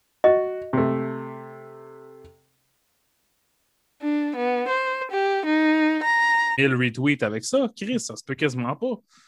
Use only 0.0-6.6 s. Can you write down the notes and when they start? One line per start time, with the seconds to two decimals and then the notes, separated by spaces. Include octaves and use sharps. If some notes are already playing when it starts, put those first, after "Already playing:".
0.24 F#4 D#5
0.73 C3 A3
4.02 D4
4.36 B3
4.68 C5
5.11 G4
5.46 D#4
6.03 A#5